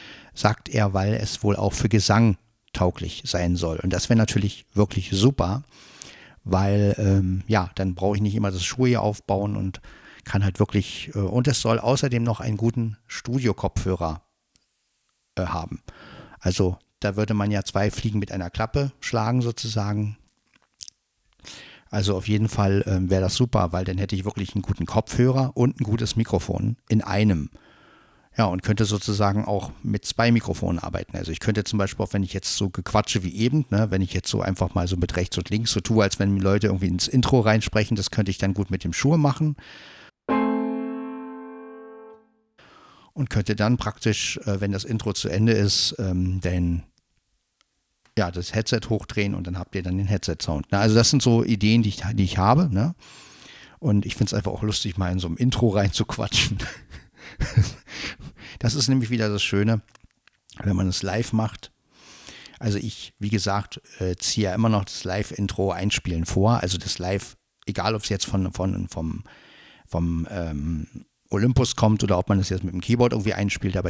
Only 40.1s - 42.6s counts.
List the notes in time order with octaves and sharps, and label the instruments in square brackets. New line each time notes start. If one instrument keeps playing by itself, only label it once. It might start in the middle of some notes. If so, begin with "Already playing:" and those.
[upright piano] A3 C4 G#5 C6 C7